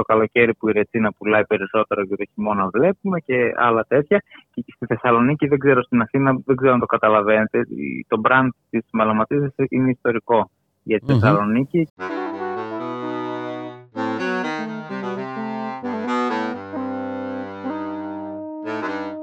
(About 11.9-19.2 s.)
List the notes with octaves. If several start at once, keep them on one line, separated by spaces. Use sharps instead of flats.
F#2
G2 E4
F#4
E4
G2
F#4
A2
E4
B2
D#4
A2 C4
F#3 C4
B3
D#3
A3
D#3
C3 G3
B2
C3
A3
G2 B3
A3
B2 B3
A2
G2
D#4
C4
C4
D#4
A2
F#2
G2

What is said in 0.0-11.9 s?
καλοκαίρι που η Ρετσίνα πουλάει περισσότερο και το χειμώνα βλέπουμε και άλλα τέτοια. Και στη Θεσσαλονίκη δεν ξέρω στην Αθήνα, δεν ξέρω αν το καταλαβαίνετε, το brand της Μαλαματίζας είναι ιστορικό για τη Θεσσαλονίκη